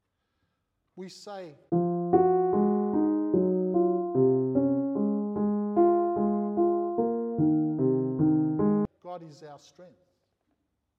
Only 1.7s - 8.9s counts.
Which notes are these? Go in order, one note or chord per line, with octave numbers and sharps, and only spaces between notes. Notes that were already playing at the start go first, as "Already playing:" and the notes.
F3
F#4
G#3
D#4
F#3
F4
C3
C#4
G#3
G#3
F4
G#3
F4
A#3
D#3
C3
D#3
G#3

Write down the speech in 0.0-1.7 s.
We say,